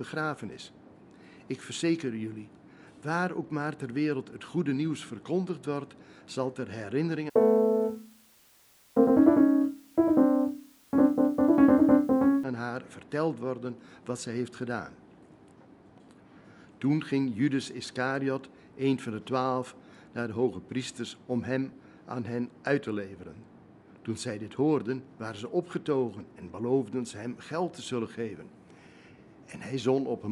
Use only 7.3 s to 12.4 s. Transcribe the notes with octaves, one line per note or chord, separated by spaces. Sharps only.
A3 B3
A#3 C4
A#3 C4
C#4 D#4
D4 E4
C#4 D#4
E4
D#4
C4 D4
C#4
C4 D4
C4 D4
C4 D4
D4 E4
C#4 D#4
C4 D4
C#4 D#4
C4 D4
C4
C#4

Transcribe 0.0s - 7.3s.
begrafenis. Ik verzeker jullie, waar ook maar ter wereld het goede nieuws verkondigd wordt, zal ter herinnering